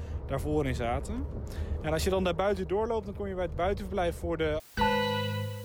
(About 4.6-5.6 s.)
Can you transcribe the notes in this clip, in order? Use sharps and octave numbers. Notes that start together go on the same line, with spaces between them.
G#2 D#3 B4 C5 A5 F#6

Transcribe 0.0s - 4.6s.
daarvoor in zaten. En als je dan daar buiten doorloopt, dan kom je bij het buitenverblijf voor de